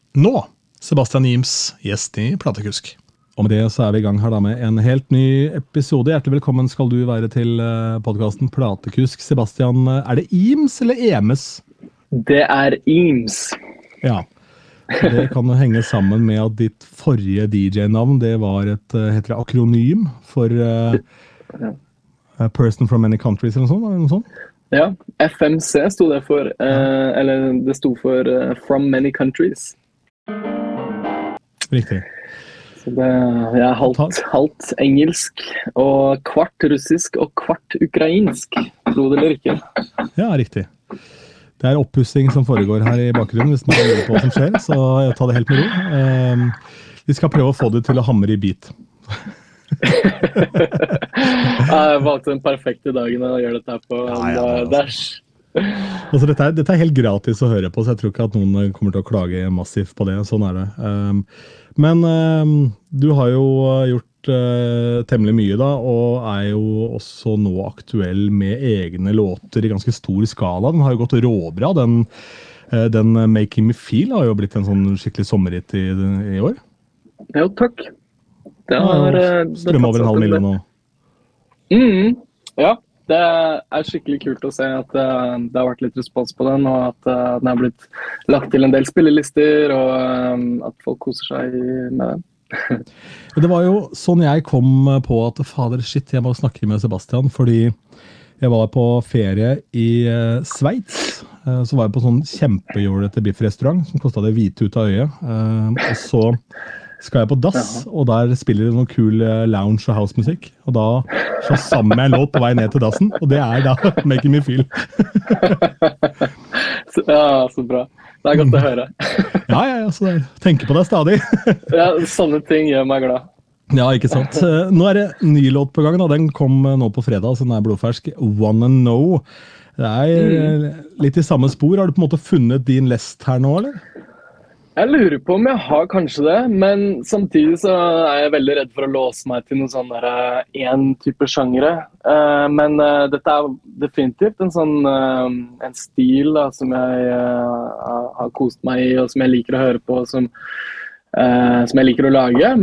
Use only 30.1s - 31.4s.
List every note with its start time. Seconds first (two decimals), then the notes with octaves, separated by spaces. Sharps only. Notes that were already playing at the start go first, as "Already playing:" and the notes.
30.28 G#3 A3
30.44 G#3 A#3 D4
30.76 C3 A#4 B4 C#5
30.88 G#2 A3
31.03 C#4 D#4 F4 G4 G#4 B4